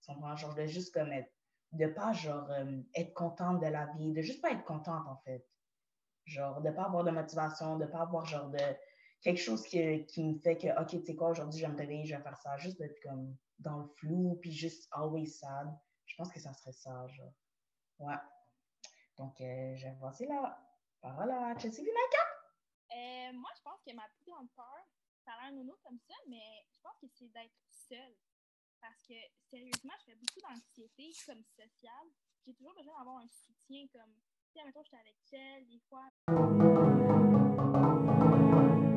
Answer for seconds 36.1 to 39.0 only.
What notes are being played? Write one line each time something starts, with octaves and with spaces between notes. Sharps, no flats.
E3
A2 D#3 G#3 B3
E3
D#3
C#3
D#3
C#3
C#3
C#3
A2 D#3 E3 A3 C#4
C#3
D#3
C#3
D#3
C#3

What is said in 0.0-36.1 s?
Genre, de juste comme être de pas, genre, euh, être contente de la vie, de juste pas être contente, en fait. Genre, de pas avoir de motivation, de pas avoir, genre, de quelque chose qui, qui me fait que, OK, tu sais quoi, aujourd'hui, je vais me réveiller, je vais faire ça. Juste d'être comme dans le flou, puis juste always sad. Je pense que ça serait ça, genre. Ouais. Donc, euh, vais passer la parole à Chelsea. Euh, moi, je pense que ma plus grande peur, ça a l'air nono comme ça, mais je pense que c'est d'être seule. Parce que, sérieusement, je fais beaucoup d'anxiété comme sociale. J'ai toujours besoin d'avoir un soutien comme, tu sais, mettons, j'étais avec elle, des fois,